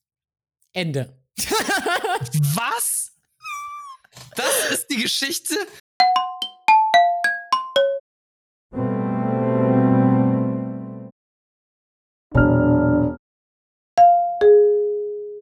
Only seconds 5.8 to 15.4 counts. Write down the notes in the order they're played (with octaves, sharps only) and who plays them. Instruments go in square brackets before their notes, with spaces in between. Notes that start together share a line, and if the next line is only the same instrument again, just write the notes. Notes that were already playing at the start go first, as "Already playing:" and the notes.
[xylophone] F#5
C6
G7
A5
F5
G#6
C6
C#5
[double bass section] B2 G3 A3 C4
[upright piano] E1 F6 [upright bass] A#2 F#3 [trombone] D4
[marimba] F5
G#4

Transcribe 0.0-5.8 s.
Ende. Was? Das ist die Geschichte?